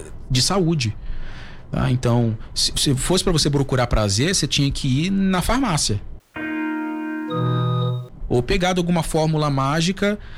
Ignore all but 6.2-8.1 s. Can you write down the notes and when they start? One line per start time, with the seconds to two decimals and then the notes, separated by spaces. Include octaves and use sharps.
6.36 A#3 D#4 F4
7.30 B2 E3 D#6